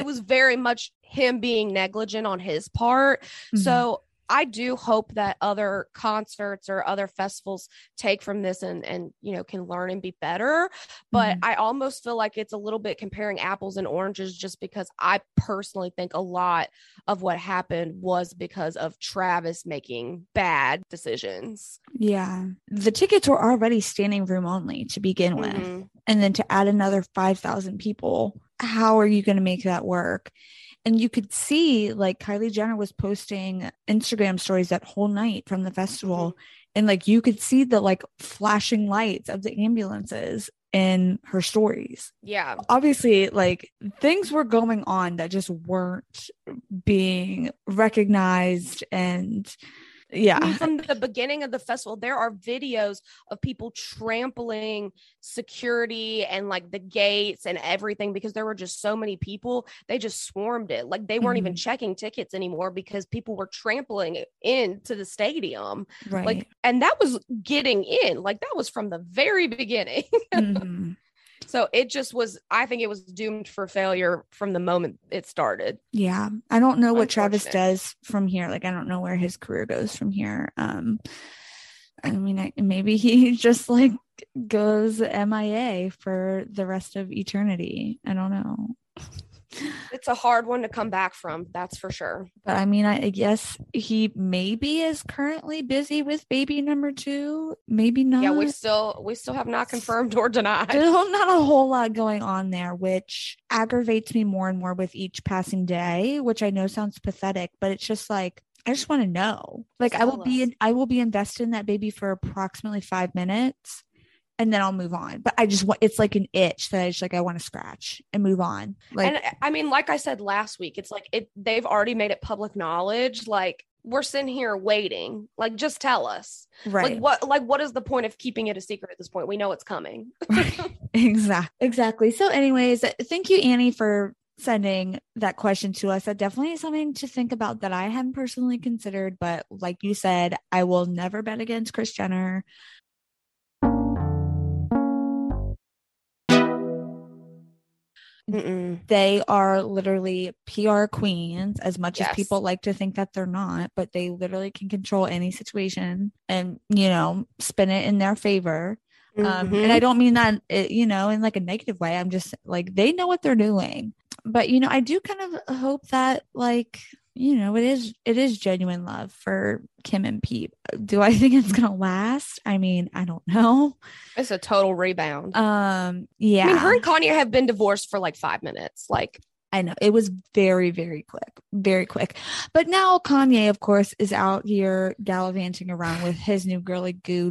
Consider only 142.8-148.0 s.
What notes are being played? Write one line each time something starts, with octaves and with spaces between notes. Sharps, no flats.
G#1 A#3 C#4 D4
F2 D3
A#3 C#4
G1
E3 B3 G4 B4 D#5 E5